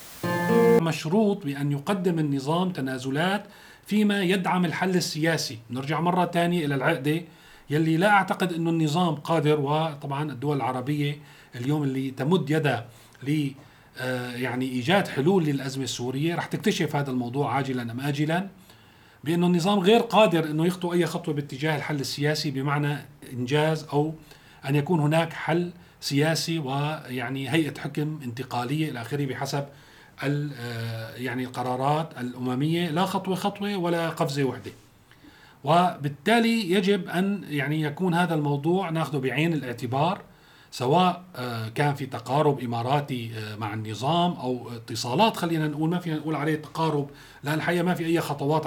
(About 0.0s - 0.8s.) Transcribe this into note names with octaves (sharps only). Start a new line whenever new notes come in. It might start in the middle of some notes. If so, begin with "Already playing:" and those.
F3
A#3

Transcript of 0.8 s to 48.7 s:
مشروط بأن يقدم النظام تنازلات فيما يدعم الحل السياسي. نرجع مرة ثانية إلى العقدة. يلي لا أعتقد إنه النظام قادر وطبعا الدول العربية اليوم اللي تمد يدها يعني إيجاد حلول للأزمة السورية. رح تكتشف هذا الموضوع عاجلا أم اجلا بأنه النظام غير قادر إنه يخطو أي خطوة باتجاه الحل السياسي بمعنى إنجاز أو أن يكون هناك حل سياسي ويعني هيئة حكم انتقالية إلى آخره بحسب آه، يعني القرارات الأممية. لا خطوة خطوة ولا قفزة وحدة. وبالتالي يجب أن يعني يكون هذا الموضوع ناخذه بعين الاعتبار. سواء آه، كان في تقارب إماراتي آه، مع النظام أو اتصالات خلينا نقول ما فينا نقول عليه تقارب لأن الحقيقة ما في أي خطوات